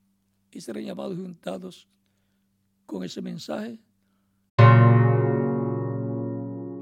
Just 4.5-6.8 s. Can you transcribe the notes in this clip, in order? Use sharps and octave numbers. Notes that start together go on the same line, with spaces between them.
A#2 C#3 F#3